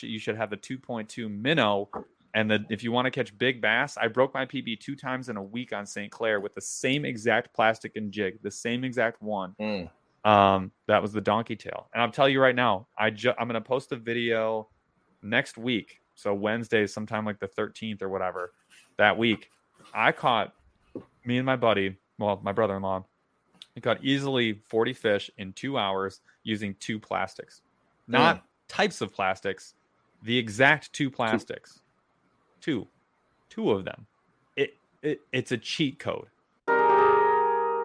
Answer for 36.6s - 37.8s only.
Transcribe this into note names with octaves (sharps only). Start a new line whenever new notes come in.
G3 C4 D#4 A#4
G#4
G4
G#4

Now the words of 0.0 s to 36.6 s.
You should have the 2.2 minnow, and the if you want to catch big bass, I broke my PB two times in a week on St. Clair with the same exact plastic and jig, the same exact one. Mm. Um, that was the Donkey Tail, and I'll tell you right now, I ju- I'm going to post a video next week, so Wednesday, sometime like the 13th or whatever, that week. I caught me and my buddy, well, my brother-in-law. We caught easily 40 fish in two hours using two plastics. Not types of plastics, the exact two plastics. Two. Two of them. It, it it's a cheat code.